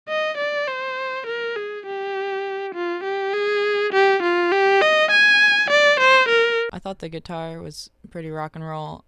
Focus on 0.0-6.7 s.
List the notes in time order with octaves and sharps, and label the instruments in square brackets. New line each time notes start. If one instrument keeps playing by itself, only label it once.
[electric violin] D#5
D5
C5
A#4
G#4
G4
F4
G4
G#4
G4
F4
G4
D#5
G#5
D5
C5
A#4